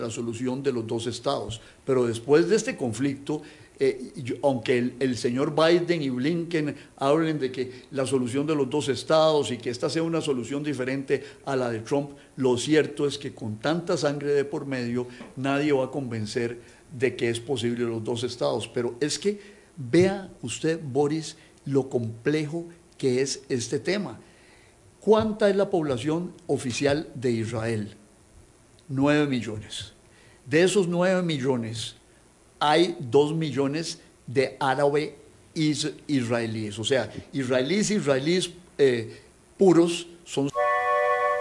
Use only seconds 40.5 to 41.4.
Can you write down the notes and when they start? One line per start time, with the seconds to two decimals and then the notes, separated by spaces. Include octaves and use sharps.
40.54 B4 D5 F#5 C#6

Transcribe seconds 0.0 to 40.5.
la solución de los dos estados. Pero después de este conflicto, eh, aunque el, señor Biden y Blinken hablen de que la solución de los dos estados y que esta sea una solución diferente a la de Trump, lo cierto es que con tanta sangre de por medio nadie va a convencer de que es posible los dos estados. Pero es que vea usted, Boris, lo complejo que es este tema. ¿Cuánta es la población oficial de Israel? Nueve millones. De esos nueve millones, hay dos millones de árabes israelíes. O sea, israelíes, israelíes eh, puros son